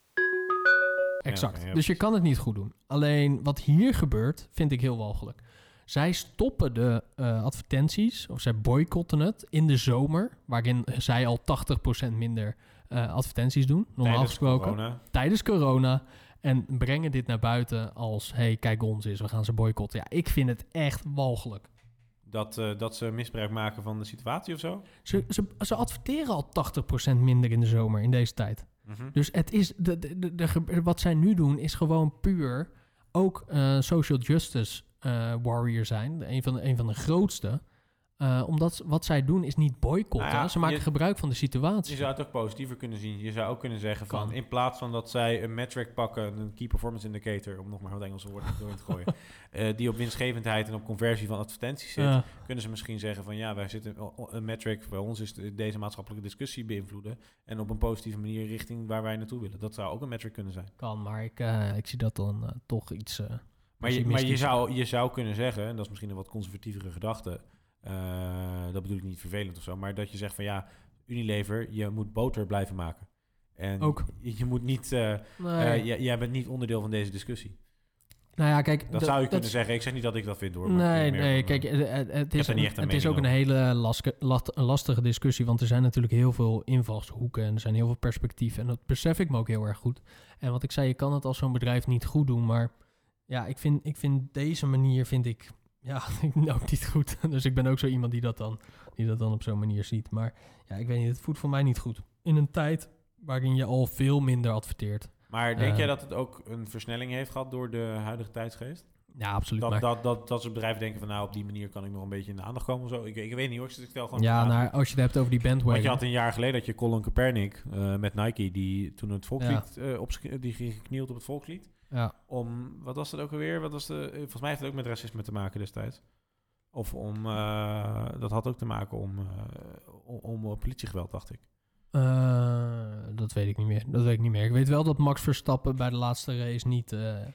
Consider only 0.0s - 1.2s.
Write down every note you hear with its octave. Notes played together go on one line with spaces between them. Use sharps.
F#4 G#6
F#4
F#4 D#6
C#5 F#6
C#5
C#5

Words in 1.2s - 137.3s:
exact. ja. Dus je kan het niet goed doen. Alleen wat hier gebeurt, vind ik heel walgelijk. Zij stoppen de eh, advertenties, of zij boycotten het in de zomer, waarin zij al 80% minder eh, advertenties doen, normaal Tijdens gesproken, corona. tijdens corona. En brengen dit naar buiten als, hey, kijk ons eens, we gaan ze boycotten. Ja, ik vind het echt walgelijk. Dat, eh, dat ze misbruik maken van de situatie of zo? Ze, ze, ze adverteren al 80% minder in de zomer in deze tijd. Mhm. Dus het is de, de, de, wat zij nu doen is gewoon puur ook social justice warrior zijn. Een van de, een van de grootste. Eh, omdat wat zij doen is niet boycotten. Nou ja, Ze maken je- gebruik van de Je situatie. zou het ook positiever kunnen zien. Je zou ook kunnen zeggen Kan. van... in plaats van dat zij een metric pakken... een key performance indicator... om nog maar wat Engelse woorden doorheen te gooien... eh, die op winstgevendheid en op conversie van advertenties zit... Ja, kunnen ze misschien zeggen van... ja, wij zitten een metric... bij ons is de- deze maatschappelijke discussie beïnvloeden... en op een positieve manier richting waar wij naartoe willen. Dat zou ook een metric kunnen zijn. kan, maar ik, eh, ik zie dat dan eh, toch iets... Maar je, maar je, zou, je zou kunnen zeggen... en dat is misschien een wat conservatievere gedachte... eh, dat bedoel ik niet vervelend of zo... maar dat je zegt van ja... Unilever, je moet boter blijven maken. En Ook. Je, moet niet... eh, Nee. Eh, jij, bent niet onderdeel van deze discussie. nou ja, kijk... Dat, zou je kunnen zeggen. Ik zeg niet dat ik dat vind hoor. maar Nee, nee, van, kijk, het, is, niet echt een het is ook een hele laske- lat- lastige discussie, want er zijn natuurlijk heel veel invalshoeken en er zijn heel veel perspectieven en dat besef ik me ook heel erg goed. En wat ik zei, je kan het als zo'n bedrijf niet goed doen, maar ja, ik vind, ik vind deze manier, vind ik, ja, ook niet goed. Dus ik ben ook zo iemand die dat dan, die dat dan op zo'n manier ziet. Maar ja, ik weet niet, het voelt voor mij niet goed. In een tijd waarin je al veel minder adverteert. Maar denk eh, jij dat het ook een versnelling heeft gehad door de huidige tijdsgeest? Ja, absoluut. Dat, maar, dat, dat, dat soort bedrijven denken van nou, op die manier kan ik nog een beetje in de aandacht komen of zo. Ik, ik weet niet hoor, ik stel gewoon... ja, nou, als je het hebt over die bandwagon. Want je had een jaar geleden dat je Colin Kaepernick eh, met Nike, die toen het volkslied, eh, op, die ging geknield op het volkslied. ja. Om, wat was dat ook alweer? Wat was de, eh, volgens mij heeft het ook met racisme te maken destijds. Of om, dat had ook te maken om, om, om politiegeweld, dacht ik. Dat weet ik niet meer. Dat weet ik niet meer. Ik weet wel dat Max Verstappen bij de laatste race niet,